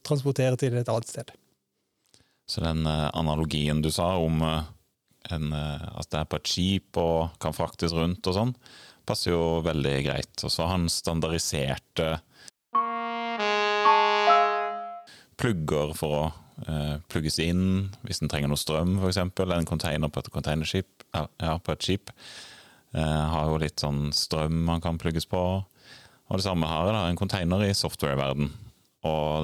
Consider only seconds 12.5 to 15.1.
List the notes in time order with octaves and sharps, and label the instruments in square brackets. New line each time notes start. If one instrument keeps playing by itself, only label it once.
[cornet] A#3 [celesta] C#6
[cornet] G#3
[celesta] A5 C#6
F5 E6